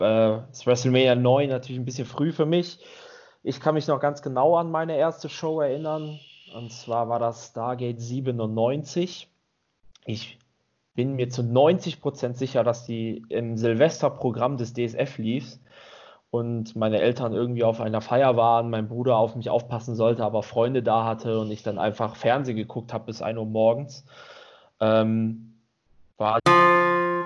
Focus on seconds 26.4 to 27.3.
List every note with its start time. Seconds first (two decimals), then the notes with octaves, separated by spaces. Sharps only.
26.46 F3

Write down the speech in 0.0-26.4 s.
äh, ist WrestleMania 9 natürlich ein bisschen früh für mich. Ich kann mich noch ganz genau an meine erste Show erinnern. Und zwar war das Stargate 97. Ich bin mir zu 90% sicher, dass die im Silvesterprogramm des DSF lief und meine Eltern irgendwie auf einer Feier waren, mein Bruder auf mich aufpassen sollte, aber Freunde da hatte und ich dann einfach Fernsehen geguckt habe bis 1 Uhr morgens, ähm, war